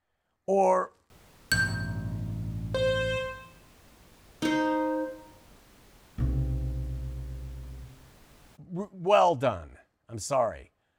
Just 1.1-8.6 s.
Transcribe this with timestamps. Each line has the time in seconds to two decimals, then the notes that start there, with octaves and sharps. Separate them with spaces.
1.52 A1 G2 B2 G6
2.74 C5
4.42 D#4 C5
6.18 B1 C3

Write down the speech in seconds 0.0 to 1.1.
or